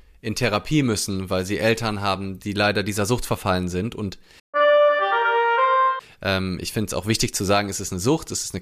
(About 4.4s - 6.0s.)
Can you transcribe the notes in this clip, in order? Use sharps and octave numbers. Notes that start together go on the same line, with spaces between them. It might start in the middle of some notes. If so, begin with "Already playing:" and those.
D5
D5
G4
A#4
A#4
C5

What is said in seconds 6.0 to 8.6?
ähm, ich finde es auch wichtig zu sagen, es ist eine Sucht, es ist eine